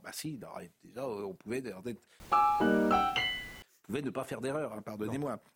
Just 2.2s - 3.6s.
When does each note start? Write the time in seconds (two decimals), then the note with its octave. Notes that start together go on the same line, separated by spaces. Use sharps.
2.32 G#5 D6 E6
2.60 G3 A#3 D#4 A#4 F#6
2.91 F#5 G5 E6
3.16 B6 C7 F#7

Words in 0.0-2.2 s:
Bah si, déjà on pouvait, en fait,